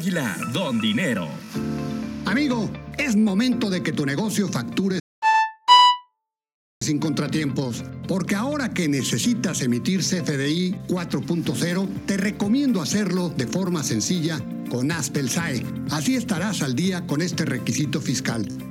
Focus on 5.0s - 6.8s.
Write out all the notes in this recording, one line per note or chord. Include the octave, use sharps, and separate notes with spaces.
A5
B5